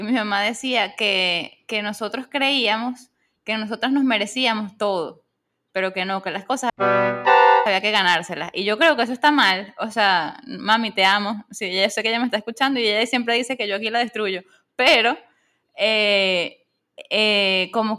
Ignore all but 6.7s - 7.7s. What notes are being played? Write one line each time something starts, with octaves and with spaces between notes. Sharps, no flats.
B2 G3 B3
G4 B4 C5 F#5 A5 A#5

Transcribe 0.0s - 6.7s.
mi mamá decía que, que nosotros creíamos que nosotras nos merecíamos todo, pero que no, que las cosas